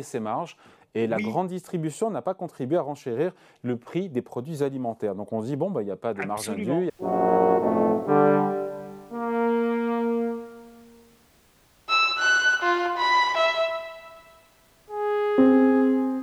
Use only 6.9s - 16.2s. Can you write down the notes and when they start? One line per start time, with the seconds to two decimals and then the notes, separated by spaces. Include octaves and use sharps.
7.02 A#1 F#2 F#3 F#4
7.60 B1 F2 A2 A3
8.08 D3 G3
9.12 A#3
11.90 E6
12.19 F#6
12.63 F4
12.98 B5
13.38 E5
14.90 G#4
15.38 C4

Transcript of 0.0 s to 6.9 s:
ses marges et la grande distribution n'a pas contribué à renchérir le prix des produits alimentaires. Donc on se dit bon bah il n'y a pas de marge indue, il n'y